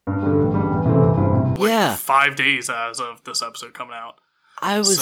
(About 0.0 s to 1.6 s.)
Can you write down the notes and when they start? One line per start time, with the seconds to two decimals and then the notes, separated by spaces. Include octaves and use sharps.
0.07 G2
0.22 D3 G3
0.38 A1
0.54 G2 G3
0.70 E2
0.86 C3 E3 A3 C4
1.01 G1
1.17 G2 G3 E4 C5
1.33 C3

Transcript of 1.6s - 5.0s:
like Yeah. five days as of this episode coming out. I was